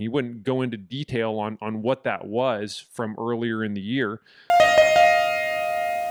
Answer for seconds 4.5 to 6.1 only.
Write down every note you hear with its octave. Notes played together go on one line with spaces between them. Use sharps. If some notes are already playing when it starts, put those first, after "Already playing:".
Already playing: F5
D#5
D#5
F5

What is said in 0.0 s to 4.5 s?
He wouldn't go into detail on on what that was from earlier in the year,